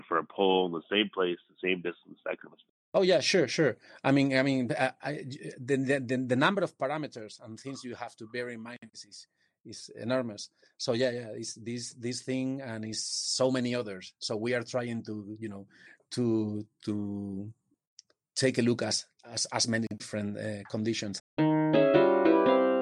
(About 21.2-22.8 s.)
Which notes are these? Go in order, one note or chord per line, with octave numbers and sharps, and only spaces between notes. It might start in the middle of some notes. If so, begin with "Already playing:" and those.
D#3
C#4 G#4 E5
G3 F4 F#4
E4 G4 B4
C4 F5